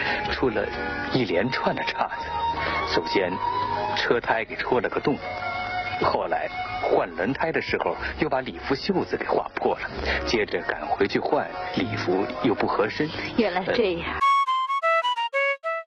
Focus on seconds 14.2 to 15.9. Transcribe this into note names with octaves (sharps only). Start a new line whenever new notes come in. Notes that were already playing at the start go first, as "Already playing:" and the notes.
C#6
C6
C#6
E5
B5
A#5
C#5
E5